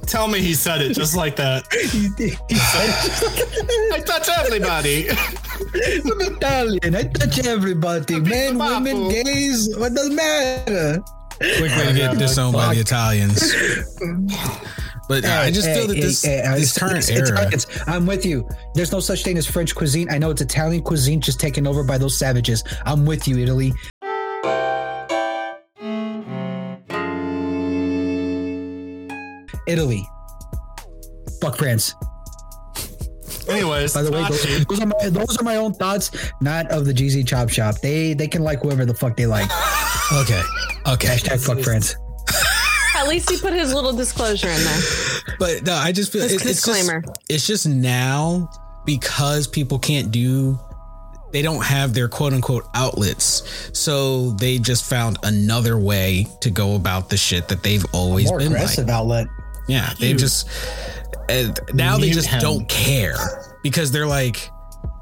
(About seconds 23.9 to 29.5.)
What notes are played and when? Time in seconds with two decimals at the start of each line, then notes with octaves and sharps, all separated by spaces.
24.02 G4 A4
24.44 C2 C3 F#4 G5
25.09 E4 C#5 D5 G5
25.78 A3 G#4
26.23 C3 F#3
26.90 F#2 F3 G#3 A4
29.09 G#5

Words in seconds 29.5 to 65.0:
Italy. Fuck France. Anyways, By the way, those, those are my those are my own thoughts, not of the GZ Chop Shop. They they can like whoever the fuck they like. Okay. Okay. Hashtag fuck France. At least he put his little disclosure in there. But no, I just feel Dis- it- it's disclaimer. Just, it's just now because people can't do they don't have their quote unquote outlets. So they just found another way to go about the shit that they've always More been like. aggressive outlet. Yeah, they just and now they just him. don't care because they're like,